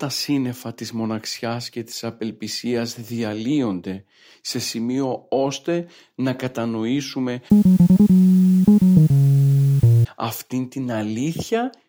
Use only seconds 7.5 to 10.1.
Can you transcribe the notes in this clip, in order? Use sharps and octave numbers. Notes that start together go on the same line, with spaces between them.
G#3
F#3
F3
F#3
G#3
F#3
G#3
F#3
D#3
C#3
A#2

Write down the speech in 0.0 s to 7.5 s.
τα σύννεφα της μοναξιάς και της απελπισίας διαλύονται σε σημείο ώστε να κατανοήσουμε